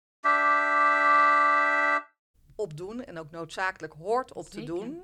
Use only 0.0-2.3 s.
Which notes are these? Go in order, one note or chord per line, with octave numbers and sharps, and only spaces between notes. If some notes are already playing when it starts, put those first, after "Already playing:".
D4 G4 E5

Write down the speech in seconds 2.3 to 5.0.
opdoen. En ook noodzakelijk hoort op te doen.